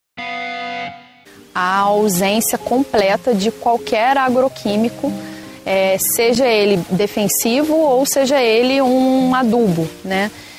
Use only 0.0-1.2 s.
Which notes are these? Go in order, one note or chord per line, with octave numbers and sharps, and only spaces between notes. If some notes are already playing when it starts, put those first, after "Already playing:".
F#2 B3 F5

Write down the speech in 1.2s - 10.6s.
a ausência completa de qualquer agroquímico, é, seja ele defensivo ou seja ele um adubo, né?